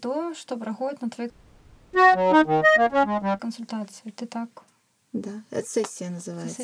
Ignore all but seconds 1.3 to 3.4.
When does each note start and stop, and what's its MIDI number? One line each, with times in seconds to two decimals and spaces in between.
1.96 2.13 66
2.15 2.32 54
2.32 2.41 63
2.46 2.61 51
2.63 2.76 75
2.77 2.86 58
2.92 3.03 61
3.05 3.17 56
3.22 3.33 55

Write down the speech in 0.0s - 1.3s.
то, что проходит на твоей